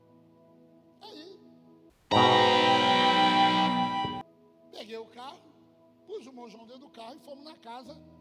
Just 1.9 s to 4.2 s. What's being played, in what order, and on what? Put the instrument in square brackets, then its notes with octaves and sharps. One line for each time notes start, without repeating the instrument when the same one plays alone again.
[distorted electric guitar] B1 A#5 [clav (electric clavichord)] G#2 B2 [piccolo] G5 [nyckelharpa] B5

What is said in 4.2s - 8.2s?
peguei o carro, pus o irmão João dentro do carro e fomos na casa